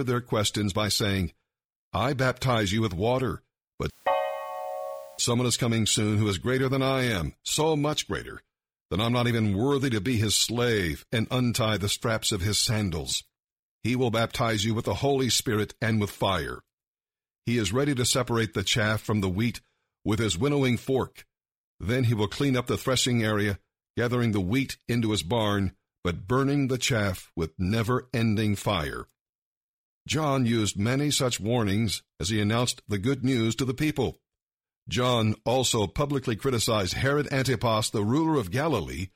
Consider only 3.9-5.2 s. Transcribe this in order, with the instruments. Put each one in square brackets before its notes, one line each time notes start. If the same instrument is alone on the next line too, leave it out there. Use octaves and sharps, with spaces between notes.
[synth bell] C#5 D#5 F#5 A5 C#6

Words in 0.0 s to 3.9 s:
their questions by saying, I baptize you with water, but